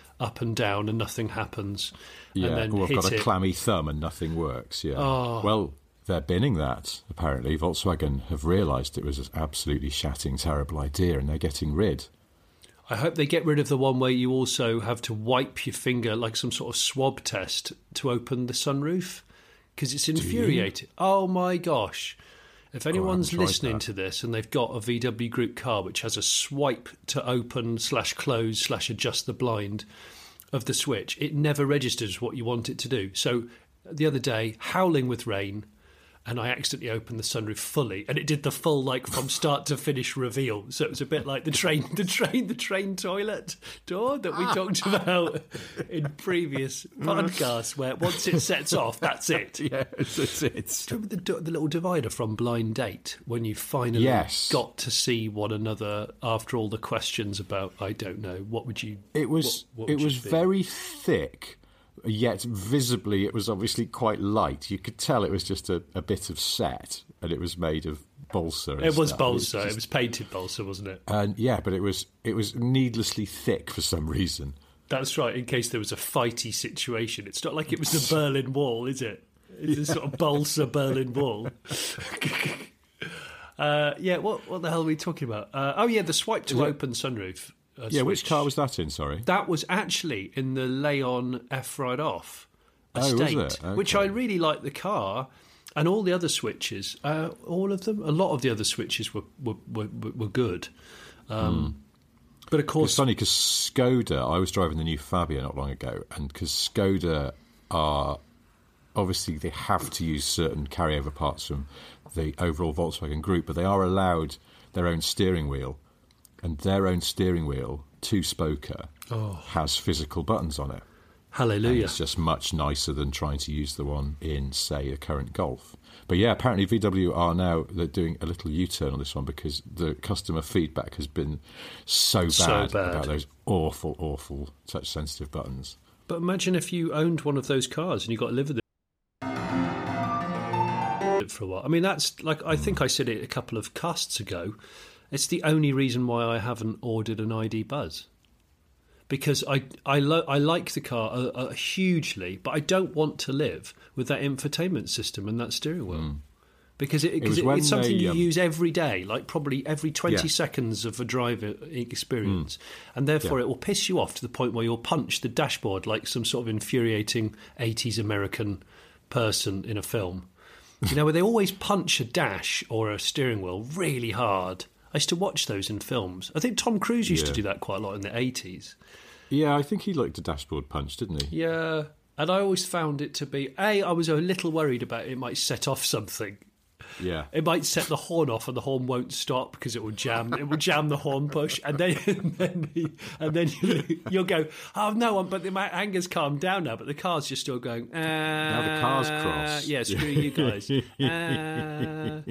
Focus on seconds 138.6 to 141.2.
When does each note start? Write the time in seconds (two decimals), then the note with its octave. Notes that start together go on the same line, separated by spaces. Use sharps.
139.22 C2
139.36 A#1
139.49 F2
139.64 D#2
139.87 B1
140.03 D6
140.21 F3
140.35 A#2
140.53 A5
140.68 F#1
140.81 G5
141.01 G3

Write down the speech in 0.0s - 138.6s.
up and down and nothing happens, Yeah, and then or I've got a it. clammy thumb and nothing works. Yeah. Oh. Well, they're binning that. Apparently, Volkswagen have realised it was an absolutely shatting terrible idea, and they're getting rid. I hope they get rid of the one where you also have to wipe your finger like some sort of swab test to open the sunroof because it's infuriating. Oh my gosh. If anyone's tried listening that. to this and they've got a VW Group car which has a swipe to open slash close slash adjust the blind of the switch, it never registers what you want it to do. So the other day, howling with rain, and I accidentally opened the sunroof fully, and it did the full like from start to finish reveal. So it was a bit like the train, the train, the train toilet door that we ah. talked about in previous mm. podcasts, where once it sets off, that's it. Yeah, it's, it's, Remember the, the little divider from Blind Date when you finally Yes. got to see one another after all the questions about I don't know what would you It was what- what it was very thick, yet visibly it was obviously quite light. You could tell it was just a, a bit of set, and it was made of balsa. it was stuff. balsa. It just- was painted balsa, wasn't it? and yeah, but it was it was needlessly thick for some reason. That's right. In case there was a fighty situation, it's not like it was the Berlin Wall, is it? It's a sort of balsa Berlin Wall. uh, yeah. What what the hell are we talking about? Uh, oh yeah, the swipe to open sunroof. Yeah, which car was that in? Sorry. That was actually in the Leon F Ride Off Oh, estate, it? which I really liked the car. And all the other switches, uh, all of them, a lot of the other switches were were, were, were good. Um, But of It's course, funny because Skoda. I was driving the new Fabia not long ago, and because Skoda are obviously they have to use certain carryover parts from the overall Volkswagen group, but they are allowed their own steering wheel, and their own steering wheel, two spoker, oh. has physical buttons on it. And hallelujah. it's just much nicer than trying to use the one in, say, a current Golf. But yeah, apparently VW are now they're doing a little U-turn on this one because the customer feedback has been so bad, So bad. about those awful, awful touch-sensitive buttons. But imagine if you owned one of those cars and you got to live with